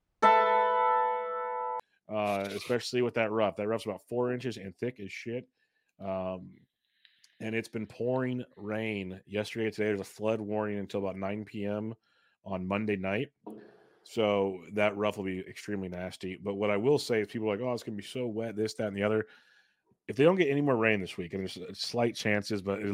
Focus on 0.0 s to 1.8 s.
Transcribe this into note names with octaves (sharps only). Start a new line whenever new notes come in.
A4 B4 E5 A5